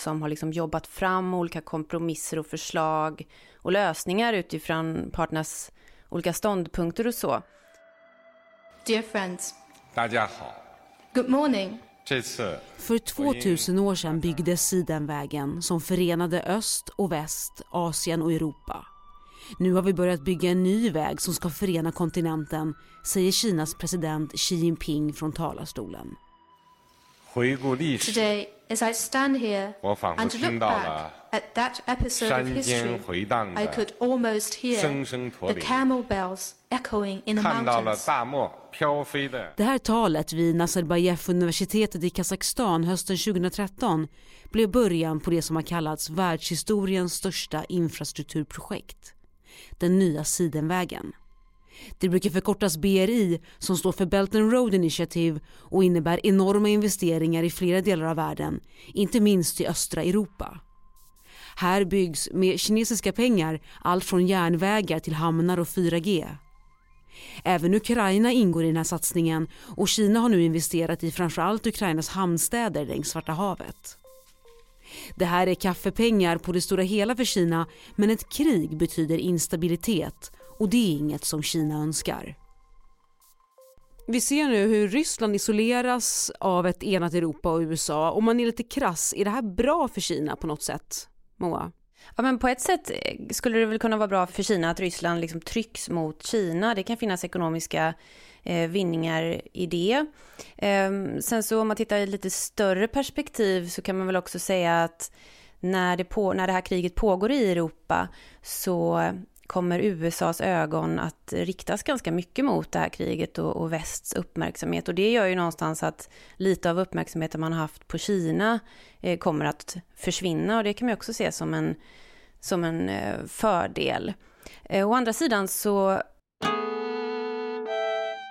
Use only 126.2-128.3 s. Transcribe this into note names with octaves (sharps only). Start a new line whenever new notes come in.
A3 B3 G#4 A4
E5 G5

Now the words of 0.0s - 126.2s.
som har liksom jobbat fram olika kompromisser och förslag och lösningar utifrån parternas olika ståndpunkter och så. Dear friends. Good morning. För 2000 år sedan byggdes Sidenvägen som förenade öst och väst, Asien och Europa. Nu har vi börjat bygga en ny väg som ska förena kontinenten, säger Kinas president Xi Jinping från talarstolen. Today, as I stand here and look back at that episode of history, I could almost hear the camel bells echoing in the mountains. Det här talet vid Nazarbayev-universitetet i Kazakstan hösten 2013 blev början på det som har kallats världshistoriens största infrastrukturprojekt den nya Sidenvägen. Det brukar förkortas BRI som står för Belt and Road Initiative och innebär enorma investeringar i flera delar av världen, inte minst i östra Europa. Här byggs med kinesiska pengar allt från järnvägar till hamnar och 4G. Även Ukraina ingår i den här satsningen och Kina har nu investerat i framförallt Ukrainas hamnstäder längs Svarta havet. Det här är kaffepengar på det stora hela för Kina men ett krig betyder instabilitet och det är inget som Kina önskar. Vi ser nu hur Ryssland isoleras av ett enat Europa och USA. Om man är lite krass, är det här bra för Kina på något sätt? Moa? Ja, men på ett sätt eh, skulle det väl kunna vara bra för Kina att Ryssland liksom trycks mot Kina. Det kan finnas ekonomiska eh, vinningar i det. Eh, sen så om man tittar i lite större perspektiv så kan man väl också säga att när det, på, när det här kriget pågår i Europa så kommer USAs ögon att riktas ganska mycket mot det här kriget och, och västs uppmärksamhet. Och det gör ju någonstans att lite av uppmärksamheten man har haft på Kina eh, kommer att försvinna. Och det kan man också se som en, som en eh, fördel. Eh, å andra sidan så